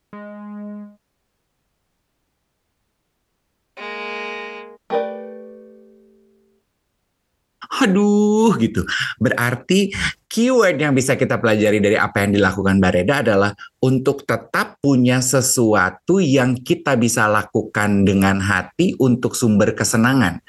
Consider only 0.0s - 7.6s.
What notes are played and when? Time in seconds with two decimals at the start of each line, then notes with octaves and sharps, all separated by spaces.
0.13 G#3
3.77 G#3 A#3
4.90 A3 G4 A#4 B4 D5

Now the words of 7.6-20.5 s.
Aduh gitu. Berarti keyword yang bisa kita pelajari dari apa yang dilakukan Mbak Reda adalah untuk tetap punya sesuatu yang kita bisa lakukan dengan hati untuk sumber kesenangan.